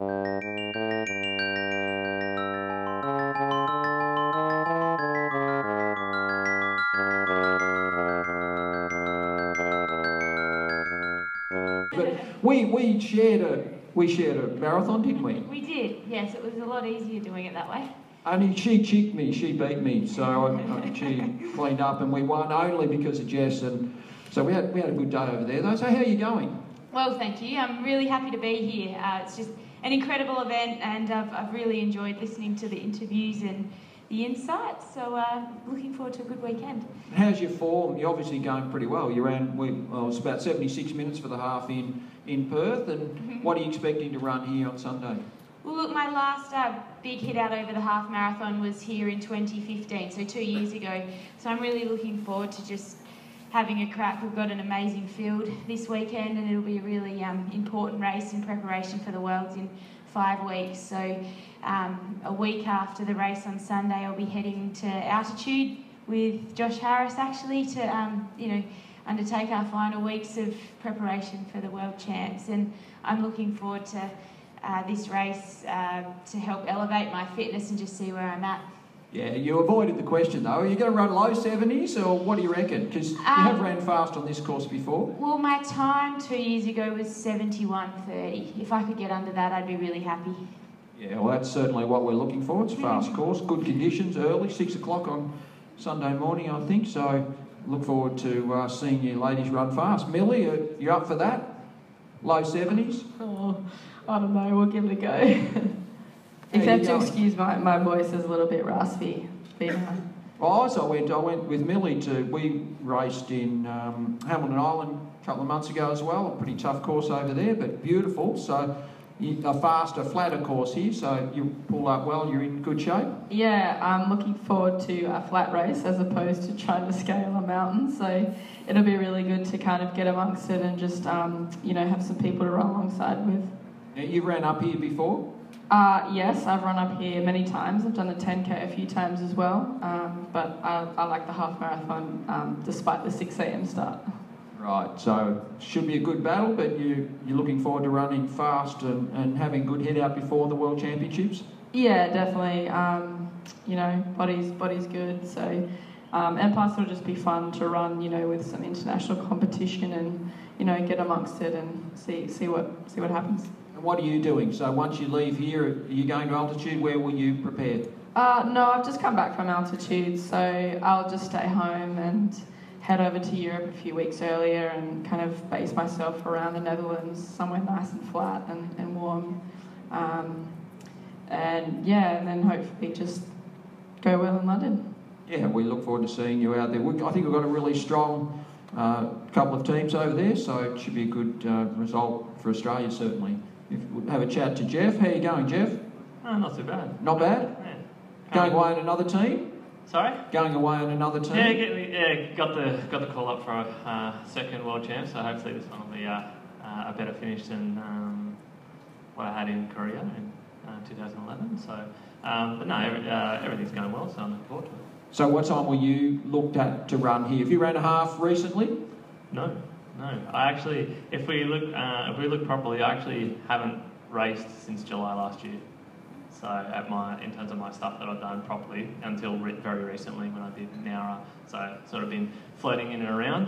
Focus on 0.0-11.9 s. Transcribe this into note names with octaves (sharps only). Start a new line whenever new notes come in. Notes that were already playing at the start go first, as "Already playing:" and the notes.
Already playing: G2
G6
A#6
G#2 D7
F7
A2 G6
A#6
G2 D7
F7
G6
A#6
D7
F7
G6
A#6
E6
A6
G#5
C6
C#3 E6
A6
C#3 G#5
C6
D3 E6
A6
G#5
C6
D#3 E6
A6
E3 G#5
C6
D3 G#6
B6
C#3 D6
F6
G#2 G#6
B6
G2 D6
F6
G#6
B6
D6
F6
G2 G#6
B6
F#2 D6
F6
F#2 C7
E6
F2 E6
G6
F2 C7
E6
E6
G6
F2 C7
E6
E6
G6
F2 C7
E6
E2 E6
G6
C#7
F6
F6
G#6
F2 C#7
F6
F6
G#6
F#2 C#7
F6